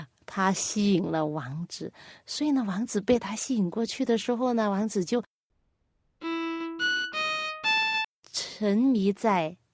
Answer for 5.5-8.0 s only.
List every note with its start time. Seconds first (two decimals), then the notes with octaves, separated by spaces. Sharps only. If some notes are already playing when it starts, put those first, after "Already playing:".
6.22 E4
6.80 F#6
7.14 D#5
7.64 A5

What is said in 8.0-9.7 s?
沉迷在